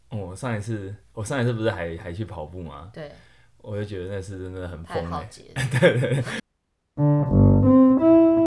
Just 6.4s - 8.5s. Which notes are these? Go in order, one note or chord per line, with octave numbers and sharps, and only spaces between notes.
D3
G1
C4
E4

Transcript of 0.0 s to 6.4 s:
我、上一次我上一次不是还还去跑步吗？对，我就觉得那次真的很太疯哎、 好结了，